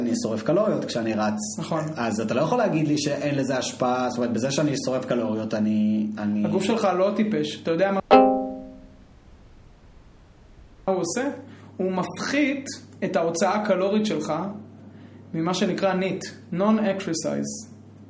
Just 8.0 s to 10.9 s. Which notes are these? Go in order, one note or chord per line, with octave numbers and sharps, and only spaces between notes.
G3 G#3 C4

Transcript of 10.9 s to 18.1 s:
הוא עושה? הוא מפחית את ההוצאה הקלורית שלך ממה שנקרא NEAT, Non-Exercise